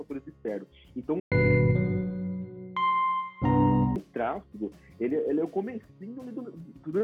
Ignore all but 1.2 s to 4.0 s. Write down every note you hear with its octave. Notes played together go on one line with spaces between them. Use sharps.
G#1 G2 B2 B4 C7
F#3
C6
C2 G2 B3 A#5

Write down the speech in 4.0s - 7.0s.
o tráfego, ele, ele é o comecinho do, do